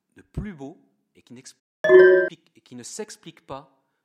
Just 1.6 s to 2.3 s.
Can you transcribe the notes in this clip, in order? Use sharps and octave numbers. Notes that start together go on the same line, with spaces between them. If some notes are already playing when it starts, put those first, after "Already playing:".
D#5
F#4
F4
C#5